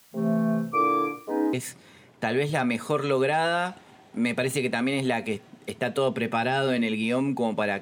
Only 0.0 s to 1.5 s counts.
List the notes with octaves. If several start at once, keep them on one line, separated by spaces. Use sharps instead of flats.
C3 E3 A3
A#2 D3 E4 D6
G#3 B3 C#4 D#4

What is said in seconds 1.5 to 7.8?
es tal vez la mejor lograda. Me parece que también es la que está todo preparado en el guion como para